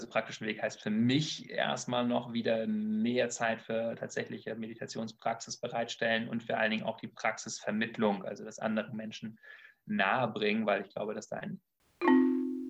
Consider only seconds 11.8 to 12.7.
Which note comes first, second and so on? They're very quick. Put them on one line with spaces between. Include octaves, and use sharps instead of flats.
F4 D#4 C4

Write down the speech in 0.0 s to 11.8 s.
Also praktischen Weg heißt für mich erstmal noch wieder mehr Zeit für tatsächliche Meditationspraxis bereitstellen und vor allen Dingen auch die Praxisvermittlung, also das anderen Menschen nahebringen, weil ich glaube, dass da ein